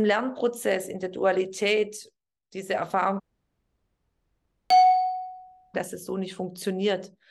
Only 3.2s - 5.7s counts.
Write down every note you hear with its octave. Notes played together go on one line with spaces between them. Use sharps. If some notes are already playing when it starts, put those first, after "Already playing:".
F#5